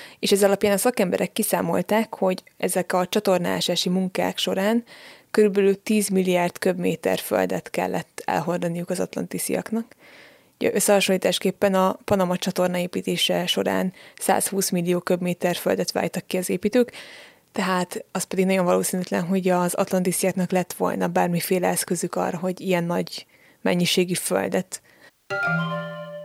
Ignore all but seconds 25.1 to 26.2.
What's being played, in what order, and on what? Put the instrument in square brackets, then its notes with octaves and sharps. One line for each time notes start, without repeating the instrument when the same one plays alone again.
[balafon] G4 D5 G5 [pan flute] F6
[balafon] E3 E5 F5
[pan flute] C6
D5